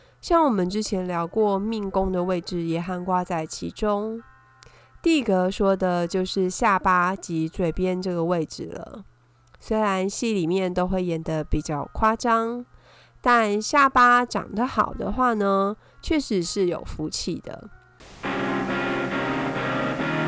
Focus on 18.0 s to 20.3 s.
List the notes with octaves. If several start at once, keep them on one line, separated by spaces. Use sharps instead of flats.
C3 G3 C#4 F4
C3 G3 C#4 F4
C3 D#3 G3 A#3 C#4
C3 D#3 G3 A#3 C#4
D#3 A#3 C#4 F4